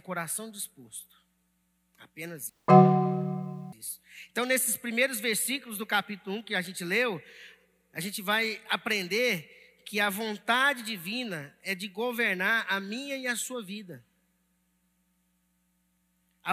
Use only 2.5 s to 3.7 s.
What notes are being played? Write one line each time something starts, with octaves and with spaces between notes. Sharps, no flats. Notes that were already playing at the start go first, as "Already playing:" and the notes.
D3 F#3 F#4 D#5 F#5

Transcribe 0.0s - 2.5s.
coração disposto. Apenas